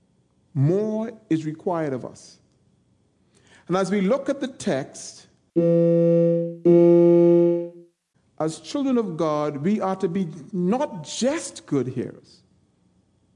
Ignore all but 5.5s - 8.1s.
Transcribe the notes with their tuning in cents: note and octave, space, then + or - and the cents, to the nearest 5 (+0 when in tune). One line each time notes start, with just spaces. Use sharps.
E3 +40
F3 -30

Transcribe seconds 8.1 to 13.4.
as children of God, we are to be not just good hearers.